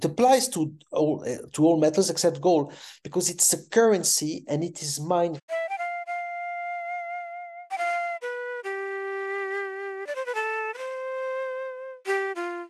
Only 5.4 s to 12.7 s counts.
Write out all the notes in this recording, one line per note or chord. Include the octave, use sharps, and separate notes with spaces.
E5
G5
F5
F5
G5
F5
B4
G4
D5
C5
B4
A4
B4
C5
G4
F4